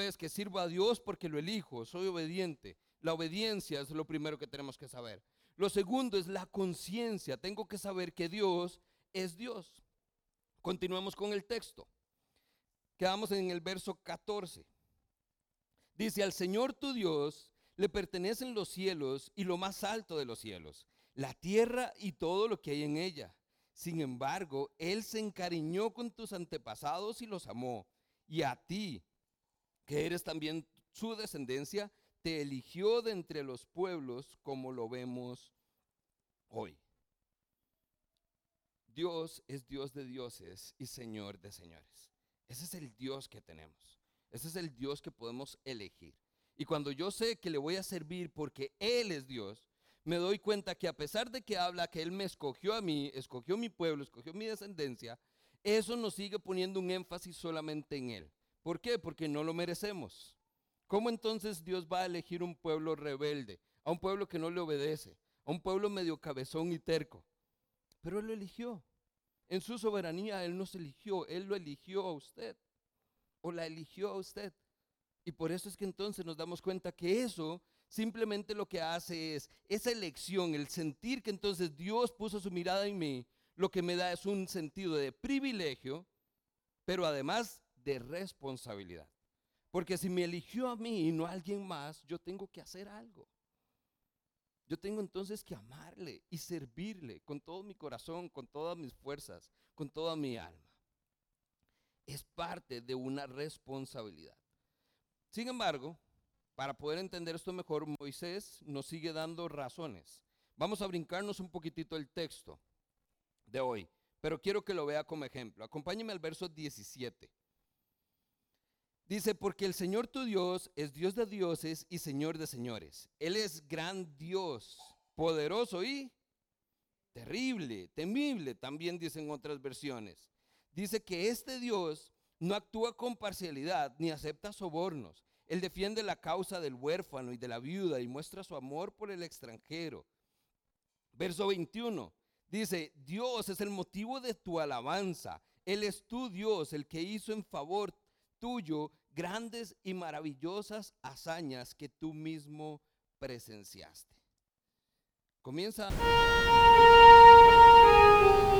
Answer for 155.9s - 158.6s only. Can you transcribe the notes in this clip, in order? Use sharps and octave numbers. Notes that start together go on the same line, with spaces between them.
A#4
A#4
A#4
G#4
G4